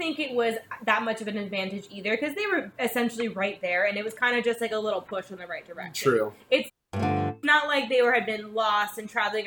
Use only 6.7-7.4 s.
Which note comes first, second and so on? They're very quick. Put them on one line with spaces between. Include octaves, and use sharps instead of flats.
G2 A3 F3 D3